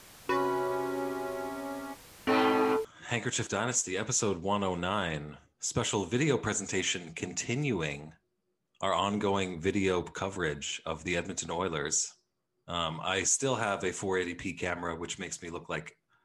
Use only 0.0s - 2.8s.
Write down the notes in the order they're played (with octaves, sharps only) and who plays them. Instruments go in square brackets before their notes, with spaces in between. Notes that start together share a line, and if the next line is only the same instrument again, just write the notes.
[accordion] C3 C#4 [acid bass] F#4 [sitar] B4
[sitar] G#2 B2 D#4 [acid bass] C4 [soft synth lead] A4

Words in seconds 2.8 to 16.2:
Handkerchief Dynasty, episode 109. Special video presentation continuing our ongoing video coverage of the Edmonton Oilers. Um, I still have a 480p camera, which makes me look like